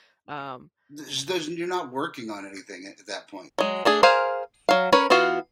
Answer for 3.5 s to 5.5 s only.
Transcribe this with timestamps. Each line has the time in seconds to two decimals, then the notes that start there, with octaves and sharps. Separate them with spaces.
3.58 F#3 G#3
3.85 A3 D4 G#4
4.03 G#4 A#4 C5 F5 G#5
4.69 F#3 F5
4.92 C#4 A#4 B4 C#5
5.10 E3 B3 F4 F#4 F5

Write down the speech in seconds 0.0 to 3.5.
Um, you're not working on anything at that point.